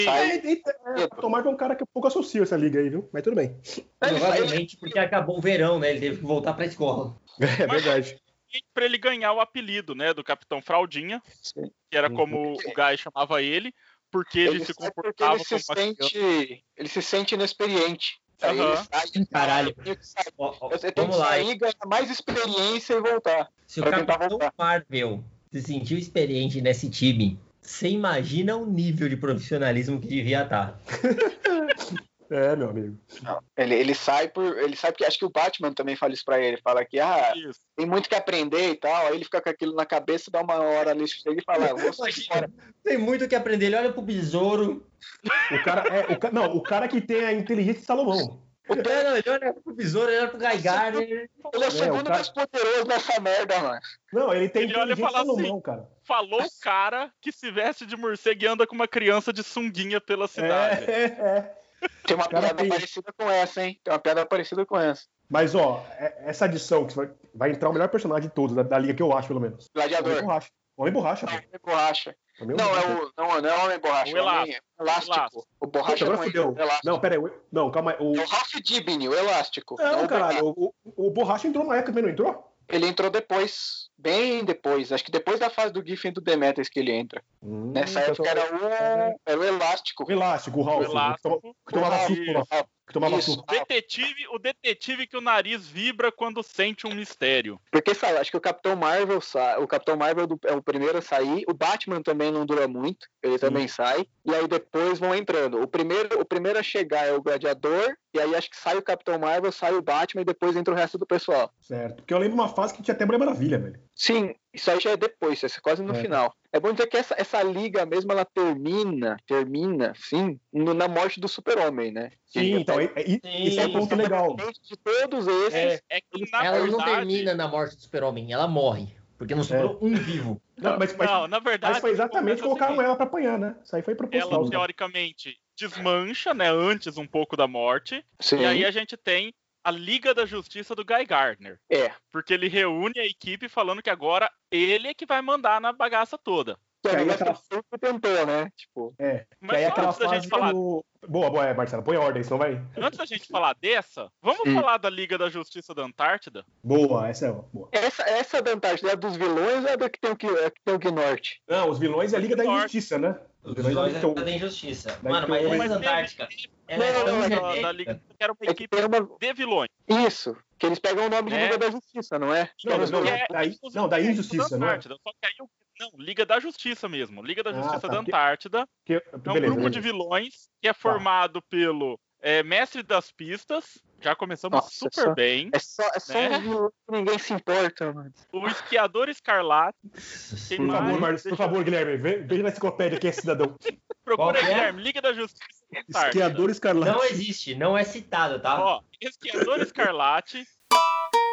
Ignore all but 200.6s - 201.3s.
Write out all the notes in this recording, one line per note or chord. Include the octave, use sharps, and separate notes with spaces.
E5 B5 D6
A#4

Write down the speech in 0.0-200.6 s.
sai. É, é, é, Tomar é um cara que eu pouco associo essa liga aí, viu? Mas tudo bem. Sai Provavelmente porque acabou o verão, né? Ele teve que voltar pra escola. É verdade. Pra ele ganhar o apelido, né, do Capitão Fraldinha, Sim. que era Uhum. como o Guy chamava ele, porque ele, ele se comportava ele se como sente. Ele se sente inexperiente. Aí sai. Caralho. Sair. Ó, ó, Você tem que sair, ganhar mais experiência e voltar. Se o Capitão voltar. Marvel se sentiu experiente nesse time, você imagina o nível de profissionalismo que devia tá. estar. É, meu amigo. Não, Ele, ele sai por. Ele sai porque acho que o Batman também fala isso pra ele. Fala que ah, Isso. tem muito que aprender e tal. Aí ele fica com aquilo na cabeça, dá uma hora ali, chega e fala, ah, vou sair fora. Imagina, tem muito o que aprender. Ele olha pro besouro. O cara, é, o, ca- não, o cara que tem a inteligência de Salomão. Não, não, ele olha pro besouro, ele olha pro Guy Gardner. Ele é o É, segundo o cara- mais poderoso nessa merda, mano. Não, ele tem Ele olha e fala Salomão, cara. Falou o cara que se veste de morcego e anda com uma criança de sunguinha pela cidade. É, é, é. Tem uma piada tem- parecida com essa, hein? Tem uma piada parecida com essa. Mas, ó, é- essa adição que vai, vai entrar o melhor personagem de todos, da, da liga que eu acho, pelo menos. Homem Gladiador. borracha. Homem borracha, Não, homem borracha. Homem Não, borracha. é o, não, não é o homem borracha. O é o homem elástico. Elástico. O borracha Puta, agora não é elástico. Não, pera aí. Não, calma aí. O... É o Ralph Dibny, o elástico. Não, o caralho. O, o, o borracha entrou na época também, não entrou? Ele entrou depois, bem depois. Acho que depois da fase do Giffen do Demetrius que ele entra. Hum, Nessa então época era o, era o elástico. O elástico, o Ralph. O elástico. Que toma- que tomava suco. Que tomava Isso. suco. O detetive, o detetive que o nariz vibra quando sente um mistério. Porque sabe, acho que o Capitão Marvel sai, o Capitão Marvel é o primeiro a sair, o Batman também não dura muito, ele também sai, e aí depois vão entrando. O primeiro, o primeiro a chegar é o Gladiador, e aí acho que sai o Capitão Marvel, sai o Batman e depois entra o resto do pessoal. Certo. Porque eu lembro uma fase que tinha até Mulher Maravilha, velho. Sim, isso aí já é depois, isso é quase no É. final. É bom dizer que essa, essa liga mesmo, ela termina, termina, sim, no- na morte do super-homem, né? Sim, então, é, é, isso é um Sim. ponto legal. De todos esses, É, é que na ela verdade. não termina na morte do super-homem, ela morre. Porque não sobrou um vivo. Não, mas, mas, Não, na verdade. mas foi exatamente o colocaram ela pra apanhar, né? Isso aí foi proposital. Ela cara. teoricamente desmancha, né? Antes um pouco da morte. sim, E aí a gente tem a Liga da Justiça do Guy Gardner. é. Porque ele reúne a equipe falando que agora ele é que vai mandar na bagaça toda. Que Que aí aí aquela- sempre tentou, né? Tipo, É. Que Mas aí aquela antes da gente falar, do... Boa, boa, é, Marcelo. Põe ordem, senão vai. antes da gente falar dessa, vamos Hum. falar da Liga da Justiça da Antártida? Boa, essa é boa. essa, essa da Antártida é dos vilões ou é da que tem o, que, é que tem o Gnort? Não, os vilões é a Liga da Norte. Injustiça, né? Os vilões vilões então- da injustiça. Mano, mas o- essa Mas Antártica, ela é Não, tão não, Da, da. Liga que era uma É que equipe de vilões. Isso, que eles pegam o nome de É. Liga da Justiça, não é? Não, não, Que não. é- da- não, da é Injustiça, não é? Antártida, Só que aí o- não, Liga da Justiça mesmo. Liga da Ah, Justiça tá, da Antártida. Que- É um beleza, grupo beleza. de vilões que é formado pelo é, Mestre das Pistas. Já começamos Nossa, super só- bem. É só, é só Né? um que ninguém se importa, mano. O Esquiador Escarlate. Por favor, Marcos, por favor, Guilherme, ve- veja na enciclopédia quem é cidadão. Procura Qual que é? Guilherme. Liga da Justiça da. Esquiador escarlate. Não existe, não é citado, tá? Ó, Esquiador Escarlate.